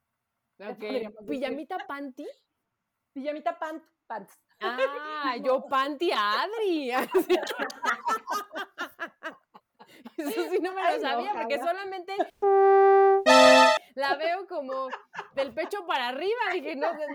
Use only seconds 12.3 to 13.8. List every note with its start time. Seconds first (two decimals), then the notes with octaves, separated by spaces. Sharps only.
12.43 G4
13.26 C4 D#5 E5 A5